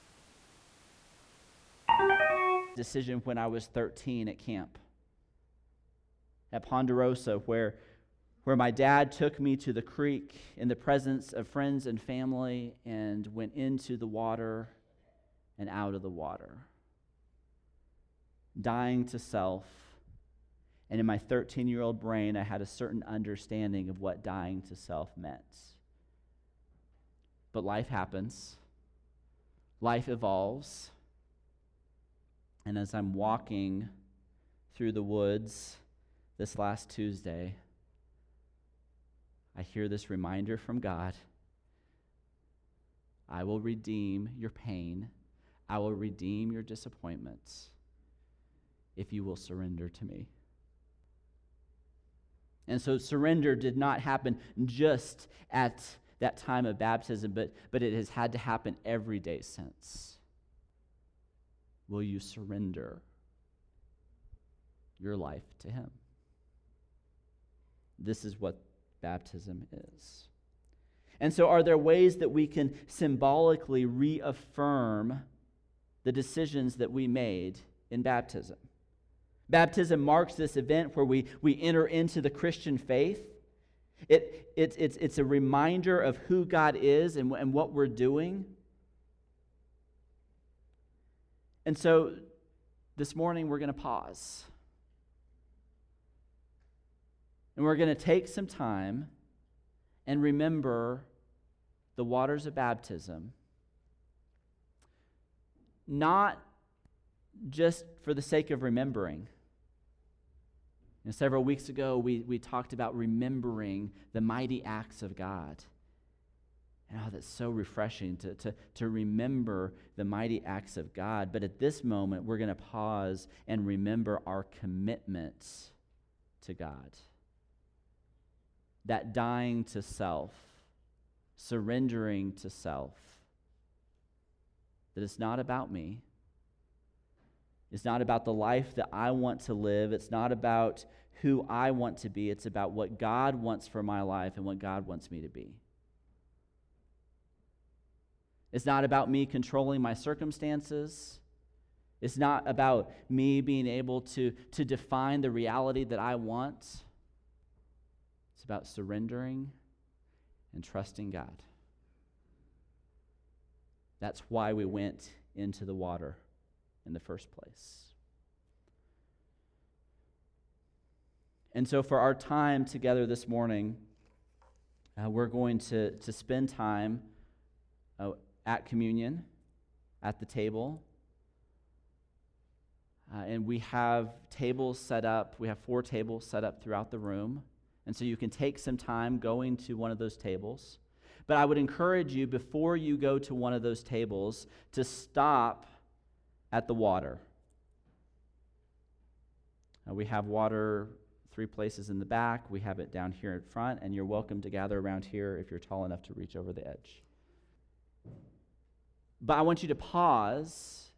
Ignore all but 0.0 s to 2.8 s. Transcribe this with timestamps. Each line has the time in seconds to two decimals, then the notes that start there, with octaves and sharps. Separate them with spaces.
1.89 A#5
1.99 G4
2.10 G5
2.20 D#5
2.30 F#4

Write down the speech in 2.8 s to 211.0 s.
decision when I was 13 at camp at Ponderosa, where where my dad took me to the creek in the presence of friends and family and went into the water and out of the water, dying to self. And in my 13 year old brain, I had a certain understanding of what dying to self meant. But life happens, life evolves. And as I'm walking through the woods this last Tuesday, I hear this reminder from God I will redeem your pain, I will redeem your disappointments if you will surrender to me. And so surrender did not happen just at that time of baptism, but, but it has had to happen every day since. Will you surrender your life to Him? This is what baptism is. And so, are there ways that we can symbolically reaffirm the decisions that we made in baptism? Baptism marks this event where we, we enter into the Christian faith. It, it, it's, it's a reminder of who God is and, and what we're doing. And so, this morning we're going to pause. And we're going to take some time and remember the waters of baptism, not just for the sake of remembering. You know, several weeks ago, we, we talked about remembering the mighty acts of God. And oh, that's so refreshing to, to, to remember the mighty acts of God. But at this moment, we're going to pause and remember our commitment to God that dying to self, surrendering to self, that it's not about me. It's not about the life that I want to live. It's not about who I want to be. It's about what God wants for my life and what God wants me to be. It's not about me controlling my circumstances. It's not about me being able to, to define the reality that I want. It's about surrendering and trusting God. That's why we went into the water in the first place. And so, for our time together this morning, uh, we're going to, to spend time uh, at communion, at the table. Uh, and we have tables set up, we have four tables set up throughout the room. And so you can take some time going to one of those tables. But I would encourage you, before you go to one of those tables, to stop at the water. Uh, we have water three places in the back, we have it down here in front, and you're welcome to gather around here if you're tall enough to reach over the edge. But I want you to pause